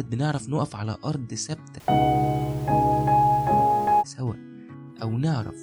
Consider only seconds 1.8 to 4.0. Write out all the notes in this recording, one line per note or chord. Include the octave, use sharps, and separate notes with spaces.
C#2 B2 G#3 D#4 F#5
C#2 B2 G#3 D#4 G#5
G#5
A#2 G#3 C#4 F4 G#5
G#5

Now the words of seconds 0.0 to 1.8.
بنعرف نقف على أرض ثابتة